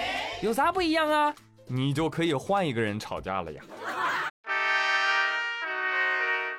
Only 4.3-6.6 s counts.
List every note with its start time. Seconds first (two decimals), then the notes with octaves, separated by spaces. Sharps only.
4.47 A3 D#4 G4 A4
5.04 A#4
5.61 A3 D#4 F#4
5.90 C5
6.18 A#4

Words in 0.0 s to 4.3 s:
有啥不一样啊？你就可以换一个人吵架了呀，